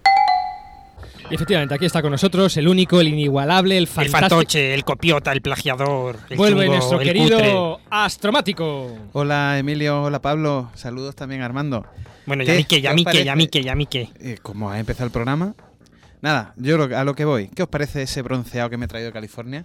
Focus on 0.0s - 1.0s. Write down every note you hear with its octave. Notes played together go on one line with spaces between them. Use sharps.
G5
G#5
F#5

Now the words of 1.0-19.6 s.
Y efectivamente, aquí está con nosotros el único, el inigualable, el El fantástico. fantoche, el copiota, el plagiador. El Vuelve chungo, nuestro el querido cutre. Astromático. Hola Emilio, hola Pablo, saludos también a Armando. Bueno, ya mi que, ya ¿Qué mi que, ya mi que, ya mi que. Eh, ¿Cómo ha empezado el programa? Nada, yo lo- a lo que voy. ¿Qué os parece ese bronceado que me he traído de California?